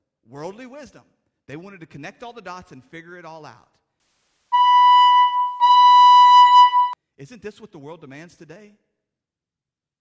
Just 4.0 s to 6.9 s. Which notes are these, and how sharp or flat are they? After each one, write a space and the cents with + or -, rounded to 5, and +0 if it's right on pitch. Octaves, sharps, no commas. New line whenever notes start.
B5 +0
B5 +0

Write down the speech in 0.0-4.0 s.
worldly wisdom. They wanted to connect all the dots and figure it all out.